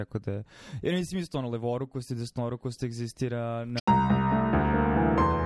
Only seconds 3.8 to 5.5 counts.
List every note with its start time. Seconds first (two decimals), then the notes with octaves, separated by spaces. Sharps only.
3.87 C2 A#5
4.10 C2
4.31 A3
4.53 D2
4.74 A#3
4.96 E3
5.18 E2 C6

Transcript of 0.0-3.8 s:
rekao da je... Jer mislim isto ono, levorukost i desnorukost egzistira na...